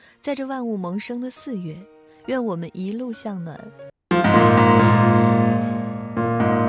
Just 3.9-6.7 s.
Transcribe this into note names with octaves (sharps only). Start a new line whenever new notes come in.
F3
G#2
A#2
G#2
A#2
A#2
G#2